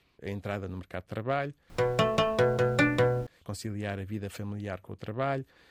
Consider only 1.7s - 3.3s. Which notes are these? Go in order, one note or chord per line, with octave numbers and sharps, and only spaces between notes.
B2
A3
A3
B2
B2
D4
B2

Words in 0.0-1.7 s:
a entrada no mercado de trabalho,